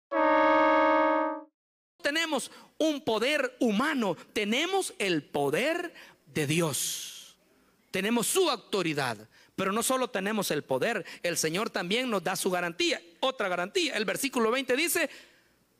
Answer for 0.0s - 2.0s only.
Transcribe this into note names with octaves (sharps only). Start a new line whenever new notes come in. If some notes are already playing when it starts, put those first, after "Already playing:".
D4 D#4 C#5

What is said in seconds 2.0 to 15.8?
tenemos un poder humano, tenemos el poder de Dios. Tenemos su autoridad. Pero no solo tenemos el poder, el Señor también nos da su garantía. Otra garantía, el versículo 20 dice